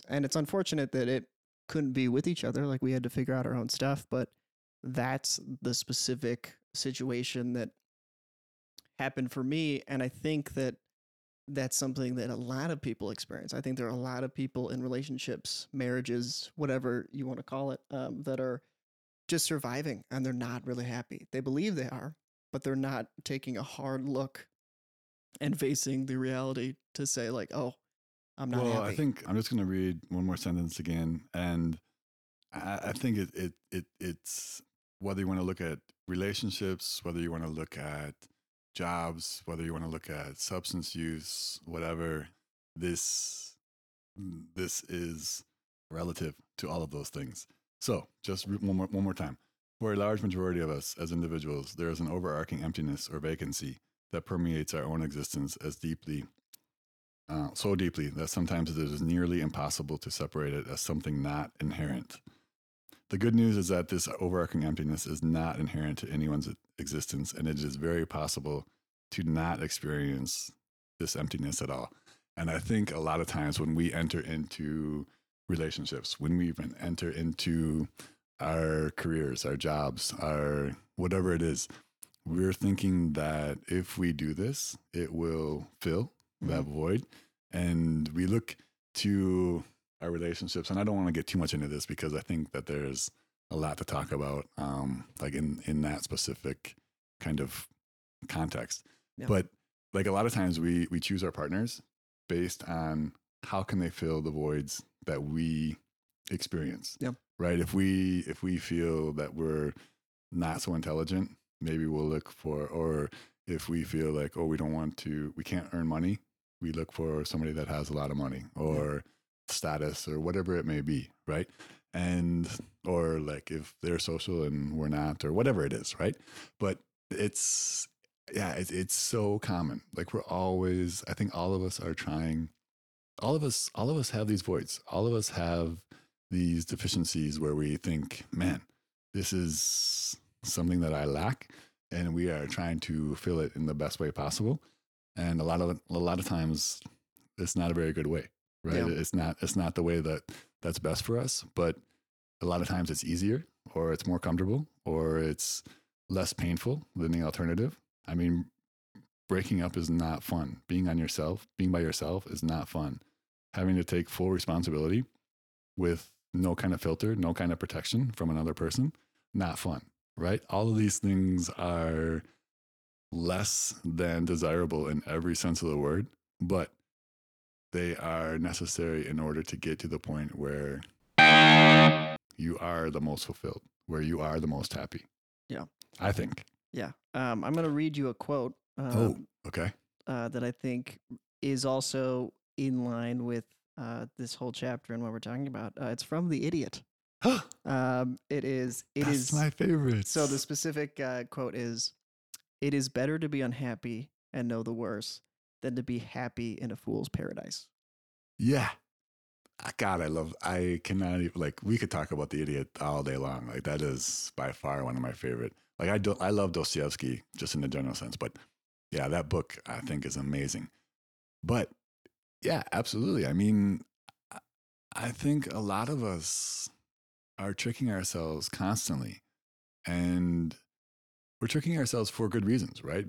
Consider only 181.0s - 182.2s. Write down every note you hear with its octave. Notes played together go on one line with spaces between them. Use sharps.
D#2 G5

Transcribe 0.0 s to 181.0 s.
And it's unfortunate that it couldn't be with each other like we had to figure out our own stuff but that's the specific situation that happened for me and i think that that's something that a lot of people experience. I think there are a lot of people in relationships, marriages, whatever you want to call it, um, that are just surviving and they're not really happy. They believe they are, but they're not taking a hard look and facing the reality to say, like, oh, I'm not well, happy. I think I'm just going to read one more sentence again, and I, I think it, it it it's whether you want to look at relationships, whether you want to look at jobs, whether you want to look at substance use, whatever. This this is relative to all of those things. So, just one more one more time. For a large majority of us as individuals, there is an overarching emptiness or vacancy that permeates our own existence as deeply uh, so deeply that sometimes it is nearly impossible to separate it as something not inherent. The good news is that this overarching emptiness is not inherent to anyone's existence, and it is very possible to not experience this emptiness at all. And I think a lot of times when we enter into relationships, when we even enter into our careers, our jobs, our whatever it is, we're thinking that if we do this, it will fill that mm-hmm. void. And we look to our relationships, and I don't want to get too much into this because I think that there's a lot to talk about, um, like in in that specific kind of context. Yeah. But like a lot of times, we we choose our partners based on how can they fill the voids that we experience. Yeah. Right. If we if we feel that we're not so intelligent, maybe we'll look for or if we feel like oh we don't want to we can't earn money we look for somebody that has a lot of money or status or whatever it may be, right? And or like if they're social and we're not or whatever it is, right? But it's yeah, it's it's so common. Like we're always I think all of us are trying all of us all of us have these voids. All of us have these deficiencies where we think, man, this is something that I lack and we are trying to fill it in the best way possible. And a lot of a lot of times it's not a very good way, right? Yeah. It's not it's not the way that that's best for us, but a lot of times it's easier or it's more comfortable or it's less painful than the alternative. I mean, breaking up is not fun. Being on yourself, being by yourself is not fun. Having to take full responsibility with no kind of filter, no kind of protection from another person, not fun, right? All of these things are less than desirable in every sense of the word, but they are necessary in order to get to the point where